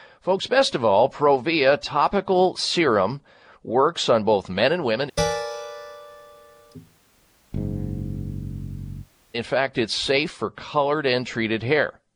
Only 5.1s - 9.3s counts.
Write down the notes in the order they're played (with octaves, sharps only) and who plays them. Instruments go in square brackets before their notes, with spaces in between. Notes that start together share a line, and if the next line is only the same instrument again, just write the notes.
[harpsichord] A#4 B4 D5 G#5 A5
[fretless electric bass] F#1 G#2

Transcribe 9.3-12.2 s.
In fact, it's safe for colored and treated hair.